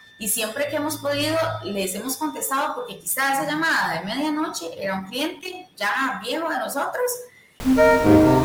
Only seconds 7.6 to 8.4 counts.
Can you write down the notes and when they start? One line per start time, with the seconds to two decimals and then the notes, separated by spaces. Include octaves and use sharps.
7.64 C4
7.77 A#4 D#5
8.03 D#2 G#2 D#4
8.22 C3